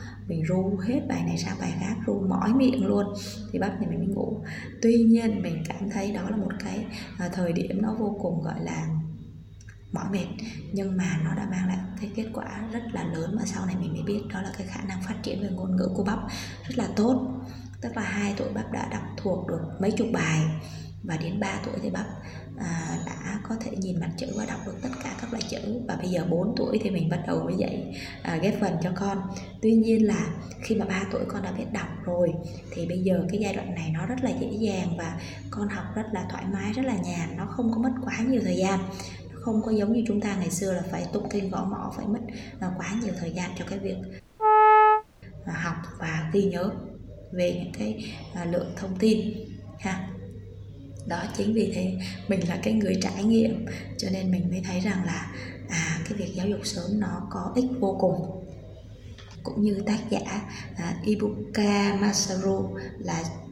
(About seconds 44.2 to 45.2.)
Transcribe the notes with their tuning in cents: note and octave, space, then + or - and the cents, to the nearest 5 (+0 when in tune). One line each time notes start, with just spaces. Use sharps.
A4 -40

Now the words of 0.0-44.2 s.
Mình ru hết bài này sang bài khác ru mỏi miệng luôn. Thì bắp thì mình mới ngủ. Tuy nhiên mình cảm thấy đó là một cái à, thời điểm nó vô cùng gọi là mỏi mệt. Nhưng mà nó đã mang lại cái kết quả rất là lớn mà sau này mình mới biết đó là cái khả năng phát triển về ngôn ngữ của bắp rất là tốt. Tức là hai tuổi bắp đã đọc thuộc được mấy chục bài và đến 3 tuổi thì bắp à, đã có thể nhìn mặt chữ và đọc được tất các loại chữ. Và bây giờ 4 tuổi thì mình bắt đầu mới dạy à, ghép phần cho con. Tuy nhiên là khi mà 3 tuổi con đã biết đọc rồi thì bây giờ cái giai đoạn này nó rất là dễ dàng và con học rất là thoải mái rất là nhàn. Nó không có mất quá nhiều thời gian. Không có giống như chúng ta ngày xưa là phải tụng kinh gõ mõ phải mất à, quá nhiều thời gian cho cái việc